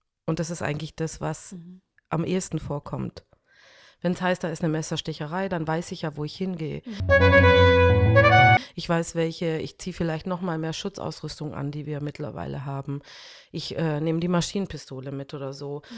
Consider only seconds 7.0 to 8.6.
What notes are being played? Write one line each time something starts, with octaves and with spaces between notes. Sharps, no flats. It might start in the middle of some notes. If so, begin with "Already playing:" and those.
Already playing: F#2
F2 C#5
F#2 B4
C#5
F2 B4
G#2
A2
C#5
D5
F#5
B2